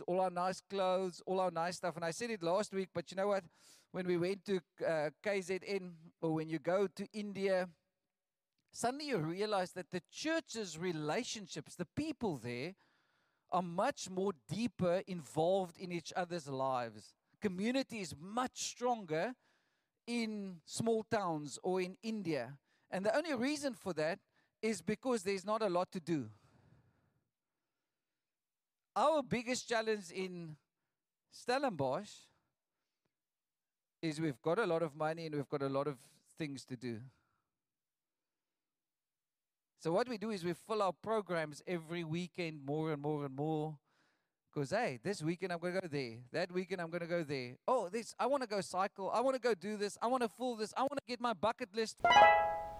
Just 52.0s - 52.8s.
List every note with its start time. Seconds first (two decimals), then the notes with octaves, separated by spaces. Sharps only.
52.05 F5
52.10 B5
52.16 G#5
52.22 E5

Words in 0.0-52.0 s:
all our nice clothes, all our nice stuff. And I said it last week, but you know what? When we went to uh, KZN or when you go to India, suddenly you realize that the church's relationships, the people there, are much more deeper involved in each other's lives. Community is much stronger in small towns or in India. And the only reason for that is because there's not a lot to do our biggest challenge in Stellenbosch is we've got a lot of money and we've got a lot of things to do. So what we do is we fill our programs every weekend more and more and more. Because hey, this weekend I'm gonna go there. That weekend I'm gonna go there. Oh, this I want to go cycle. I want to go do this. I want to fool this. I want to get my bucket list